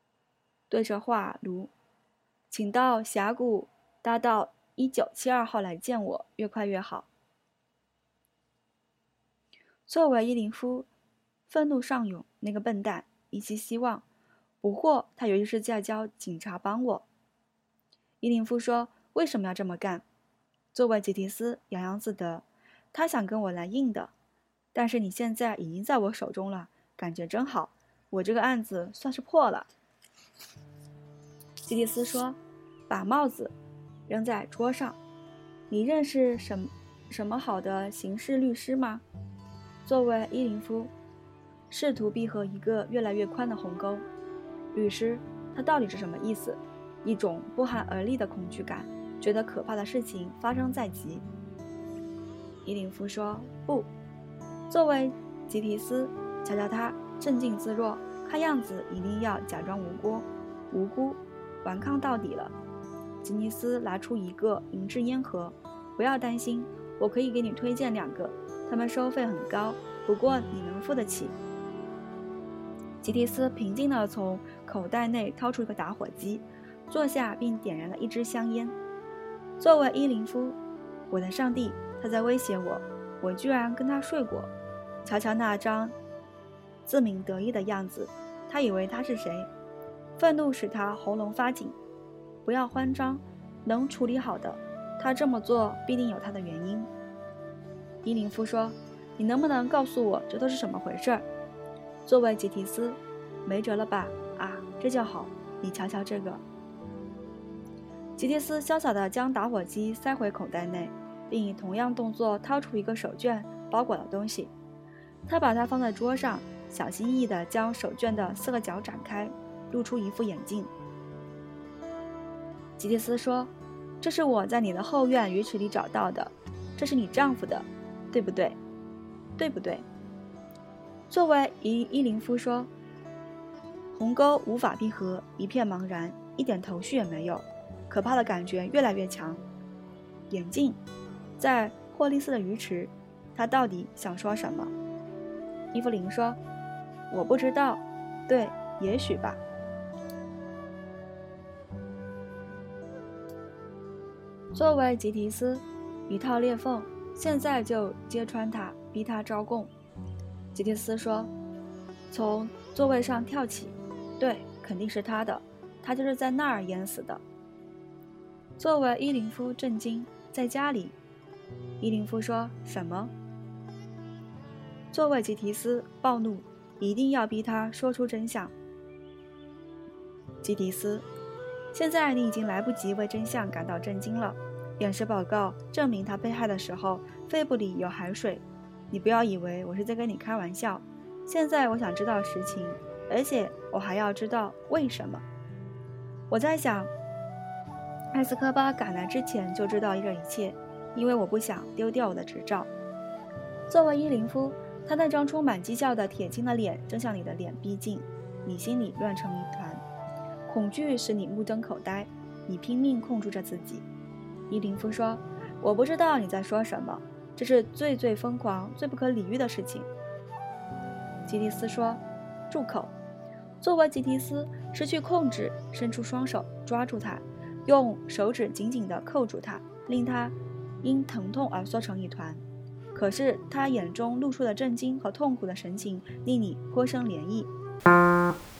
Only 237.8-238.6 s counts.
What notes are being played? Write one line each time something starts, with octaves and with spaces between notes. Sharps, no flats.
F3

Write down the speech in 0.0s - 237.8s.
对着话炉，请到峡谷大道一九七二号来见我，越快越好。作为伊林夫，愤怒上涌，那个笨蛋，一期希望，不过他有意是在教警察帮我。伊林夫说：“为什么要这么干？”作为吉迪斯，洋洋自得。他想跟我来硬的，但是你现在已经在我手中了，感觉真好。我这个案子算是破了。吉蒂斯说：“把帽子扔在桌上。你认识什什么好的刑事律师吗？”作为伊林夫，试图闭合一个越来越宽的鸿沟。律师，他到底是什么意思？一种不寒而栗的恐惧感，觉得可怕的事情发生在即。伊林夫说：“不。”作为吉提斯，瞧瞧他镇静自若，看样子一定要假装无辜，无辜，顽抗到底了。吉尼斯拿出一个银质烟盒，不要担心，我可以给你推荐两个，他们收费很高，不过你能付得起。吉提斯平静地从口袋内掏出一个打火机，坐下并点燃了一支香烟。作为伊林夫，我的上帝，他在威胁我，我居然跟他睡过。瞧瞧那张自鸣得意的样子，他以为他是谁？愤怒使他喉咙发紧。不要慌张，能处理好的。他这么做必定有他的原因。伊林夫说：“你能不能告诉我这都是什么回事？”作为吉提斯，没辙了吧？啊，这就好。你瞧瞧这个。吉提斯潇洒地将打火机塞回口袋内，并以同样动作掏出一个手绢包裹的东西。他把它放在桌上，小心翼翼地将手绢的四个角展开，露出一副眼镜。吉蒂斯说：“这是我在你的后院鱼池里找到的，这是你丈夫的，对不对？对不对？”作为伊伊林夫说：“鸿沟无法闭合，一片茫然，一点头绪也没有，可怕的感觉越来越强。”眼镜，在霍利斯的鱼池，他到底想说什么？伊芙琳说：“我不知道，对，也许吧。”作为吉提斯，一套裂缝，现在就揭穿他，逼他招供。吉提斯说：“从座位上跳起，对，肯定是他的，他就是在那儿淹死的。”作为伊林夫震惊，在家里，伊林夫说什么？作为吉提斯暴怒，一定要逼他说出真相。吉提斯，现在你已经来不及为真相感到震惊了。验尸报告证明他被害的时候肺部里有海水。你不要以为我是在跟你开玩笑。现在我想知道实情，而且我还要知道为什么。我在想，艾斯科巴赶来之前就知道这一切，因为我不想丢掉我的执照。作为伊林夫，他那张充满讥笑的铁青的脸正向你的脸逼近，你心里乱成一团，恐惧使你目瞪口呆，你拼命控制着自己。伊林夫说：“我不知道你在说什么。”这是最最疯狂、最不可理喻的事情。吉提斯说：“住口！”作为吉提斯失去控制，伸出双手抓住他，用手指紧紧地扣住他，令他因疼痛而缩成一团。可是他眼中露出的震惊和痛苦的神情，令你颇生怜意。